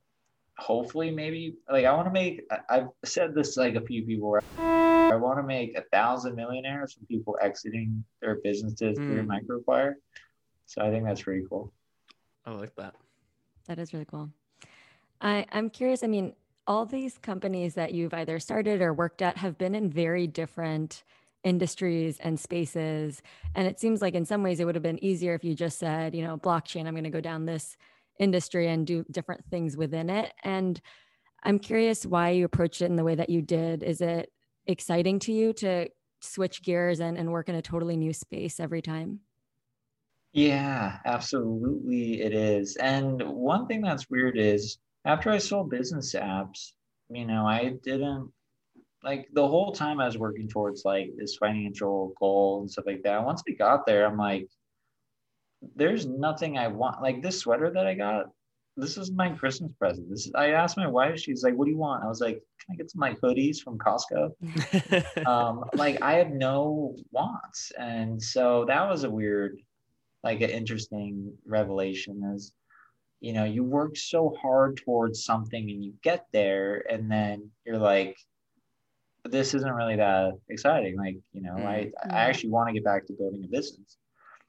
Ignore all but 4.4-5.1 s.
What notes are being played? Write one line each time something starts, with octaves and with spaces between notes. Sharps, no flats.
E4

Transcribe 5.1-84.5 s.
I want to make a thousand millionaires from people exiting their businesses mm. through microacquire. So I think that's pretty cool. I like that. That is really cool. I, I'm curious. I mean, all these companies that you've either started or worked at have been in very different industries and spaces. And it seems like in some ways it would have been easier if you just said, you know, blockchain, I'm going to go down this industry and do different things within it. And I'm curious why you approached it in the way that you did. Is it exciting to you to switch gears and, and work in a totally new space every time? Yeah, absolutely it is. And one thing that's weird is after I sold business apps, you know, I didn't like the whole time I was working towards like this financial goal and stuff like that. Once we got there, I'm like, there's nothing I want. Like this sweater that I got, this is my Christmas present. This is, I asked my wife, she's like, what do you want? I was like, can I get some like hoodies from Costco? um, like I have no wants. And so that was a weird like an interesting revelation is you know you work so hard towards something and you get there and then you're like this isn't really that exciting like you know mm-hmm. i i actually want to get back to building a business